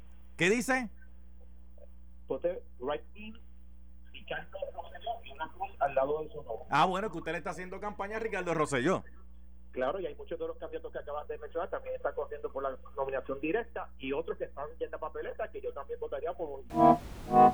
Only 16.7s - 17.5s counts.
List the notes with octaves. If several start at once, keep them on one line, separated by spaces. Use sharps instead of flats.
E2 D#3 A#3 E4
D#3 G#3 B3 F#4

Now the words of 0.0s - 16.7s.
¿Qué dice? entonces Right In Ricardo Rosselló y una cruz al lado de su nombre Ah, bueno, que usted le está haciendo campaña a Ricardo Rosselló. Claro, y hay muchos de los candidatos que acabas de mencionar también están corriendo por la nominación directa y otros que están yendo a papeleta, que yo también votaría por,